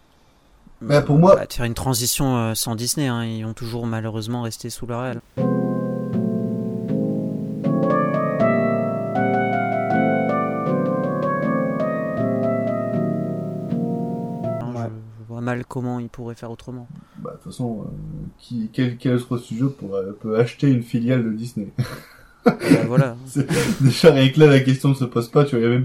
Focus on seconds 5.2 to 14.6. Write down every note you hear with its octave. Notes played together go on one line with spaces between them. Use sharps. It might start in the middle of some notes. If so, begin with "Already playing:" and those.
C3 F3 G#3 B3 C5
A#2 F#3 A3
D#3 G#3 C4
D3 F3 A3 C4 C#5
C#5
D5
D#5
A#2 G3 A#3 E5
A#2 G3 C4 F#5
F#5
F5
E5
E3 A3 C4 F#5
D5
D3 F#3 B3 C5
C5
C#5
C#5
E3 A3 C4 D5
D#5
A#2 G3 C4 E5
E5
D#5
D#3 F#3 A#3
C#3 F3 A#3
A#2 E5